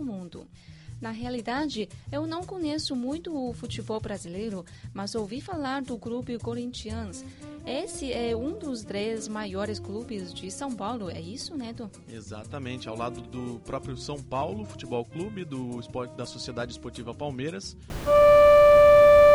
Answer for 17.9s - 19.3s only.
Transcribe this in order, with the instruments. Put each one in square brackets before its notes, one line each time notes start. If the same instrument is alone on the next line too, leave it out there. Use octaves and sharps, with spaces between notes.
[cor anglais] D5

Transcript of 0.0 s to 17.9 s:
Mundo. Na realidade, eu não conheço muito o futebol brasileiro, mas ouvi falar do clube Corinthians. Esse é um dos três maiores clubes de São Paulo, é isso, Neto? Exatamente, ao lado do próprio São Paulo Futebol Clube, do esporte, da Sociedade Esportiva Palmeiras,